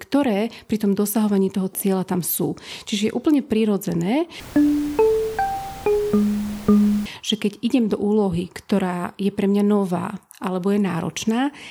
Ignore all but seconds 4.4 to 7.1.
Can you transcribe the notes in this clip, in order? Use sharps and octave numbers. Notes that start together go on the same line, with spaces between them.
D4
A4
G5
G#4
G#3
G#3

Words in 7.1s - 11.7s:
že keď idem do úlohy, ktorá je pre mňa nová, alebo je náročná,